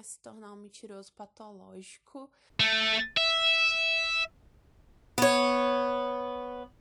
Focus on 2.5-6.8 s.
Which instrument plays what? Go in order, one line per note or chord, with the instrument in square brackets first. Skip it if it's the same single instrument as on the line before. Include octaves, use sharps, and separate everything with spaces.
[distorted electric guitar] A3
E5
[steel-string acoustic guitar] B3 C#5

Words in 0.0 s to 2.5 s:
se tornar um mentiroso patológico,